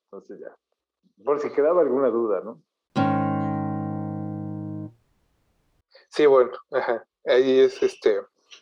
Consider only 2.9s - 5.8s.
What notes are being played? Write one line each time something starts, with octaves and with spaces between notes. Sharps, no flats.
G#2 D#3 C#4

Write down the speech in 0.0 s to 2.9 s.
Entonces ya, por si quedaba alguna duda, ¿no?